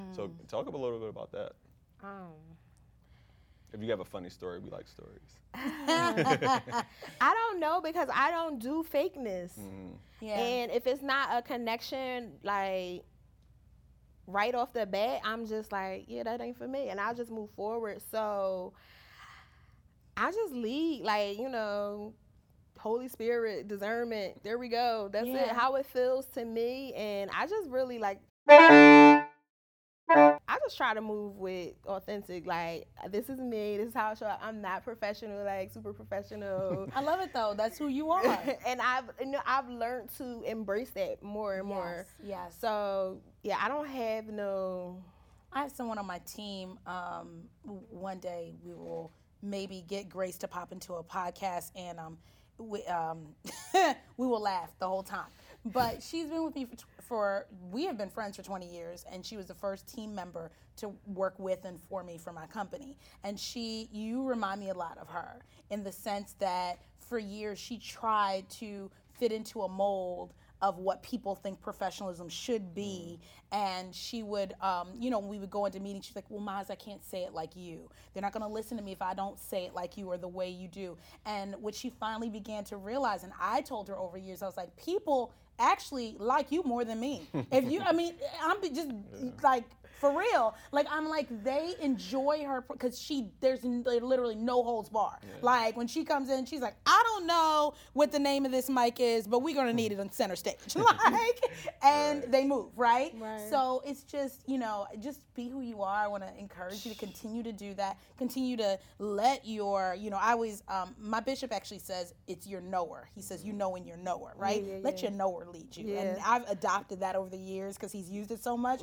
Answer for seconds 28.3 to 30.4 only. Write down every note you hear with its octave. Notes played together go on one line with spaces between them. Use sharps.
D4
E4
D3 D4
E4
D3 D4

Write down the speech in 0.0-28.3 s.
So mm. talk a little bit about that. Um, If you have a funny story, we like stories. I don't know because I don't do fakeness. Mm-hmm. Yeah. And if it's not a connection, like right off the bat, I'm just like, yeah, that ain't for me, and I'll just move forward. So I just lead, like you know, Holy Spirit, discernment. There we go. That's it. How it feels to me, and I just really like.